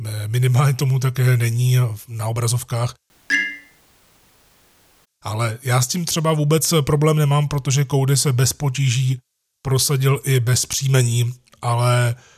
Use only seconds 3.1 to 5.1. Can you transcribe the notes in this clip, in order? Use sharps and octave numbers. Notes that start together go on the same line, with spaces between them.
G#6 A6 B6 C7 F7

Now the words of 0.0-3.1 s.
minimálně tomu také není na obrazovkách.